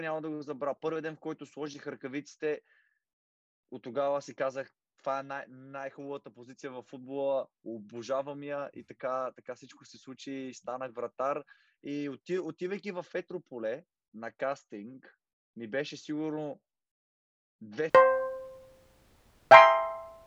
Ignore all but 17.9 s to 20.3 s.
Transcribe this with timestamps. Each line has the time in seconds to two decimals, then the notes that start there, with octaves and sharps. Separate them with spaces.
17.95 C5
19.51 E5 G5 G#5 A#5 C6 D#6